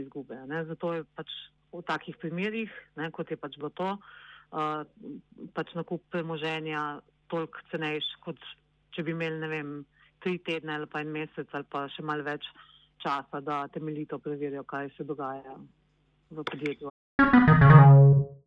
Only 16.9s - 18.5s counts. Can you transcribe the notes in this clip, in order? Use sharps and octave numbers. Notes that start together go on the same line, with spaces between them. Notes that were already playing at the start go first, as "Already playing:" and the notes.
C#4
B3
D#3
C#3
D#3
C#3